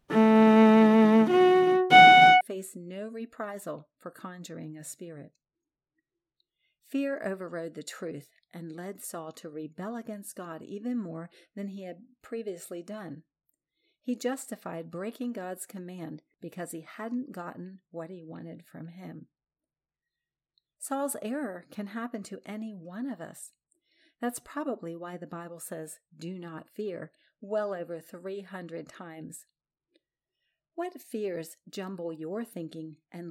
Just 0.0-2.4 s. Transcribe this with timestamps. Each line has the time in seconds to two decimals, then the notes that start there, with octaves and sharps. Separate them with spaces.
0.11 A3
1.31 F#4
1.91 F#5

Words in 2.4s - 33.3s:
face no reprisal for conjuring a spirit. Fear overrode the truth and led Saul to rebel against God even more than he had previously done. He justified breaking God's command because he hadn't gotten what he wanted from him. Saul's error can happen to any one of us. That's probably why the Bible says, do not fear, well over 300 times. What fears jumble your thinking and